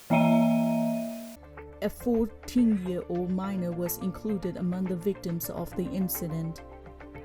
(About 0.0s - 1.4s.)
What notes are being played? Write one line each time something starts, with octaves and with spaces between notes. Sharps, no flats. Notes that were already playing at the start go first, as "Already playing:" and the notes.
E3 A#3 D#5 E5 A#5 D#7